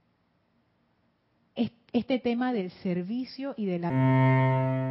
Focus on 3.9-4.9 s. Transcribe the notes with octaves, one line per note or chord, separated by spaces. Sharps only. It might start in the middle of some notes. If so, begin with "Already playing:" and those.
Already playing: C3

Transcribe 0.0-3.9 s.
este tema del servicio y de la